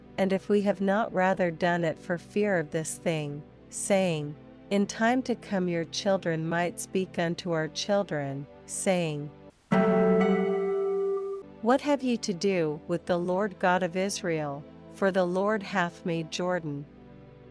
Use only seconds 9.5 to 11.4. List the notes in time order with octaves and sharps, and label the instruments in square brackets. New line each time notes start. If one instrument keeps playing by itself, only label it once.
[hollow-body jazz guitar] F#3 G3 [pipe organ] A4 E5
[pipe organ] G4 [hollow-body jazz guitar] F#5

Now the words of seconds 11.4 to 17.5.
What have ye to do with the Lord God of Israel? For the Lord hath made Jordan